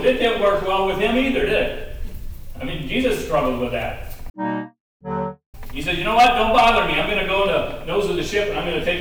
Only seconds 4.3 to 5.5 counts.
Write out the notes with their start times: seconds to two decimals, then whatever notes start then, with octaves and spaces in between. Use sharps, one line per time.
4.36 B2 G3 A#3 D#4
5.03 D#2 D3 F#3